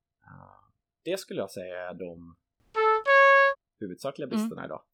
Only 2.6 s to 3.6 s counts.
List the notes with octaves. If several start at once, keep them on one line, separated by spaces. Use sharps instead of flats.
A4
C#5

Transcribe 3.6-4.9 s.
huvudsakliga Mm. bristerna idag.